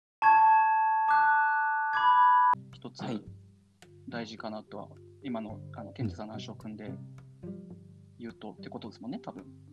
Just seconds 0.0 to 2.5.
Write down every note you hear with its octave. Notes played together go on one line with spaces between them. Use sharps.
A5 C#6 G#6
A5 D6 F#6
B5 D6 G#6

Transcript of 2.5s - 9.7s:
一つはい。大事かなとは、今のあのケンジさんの話を組んで言うとってことですもんね、多分。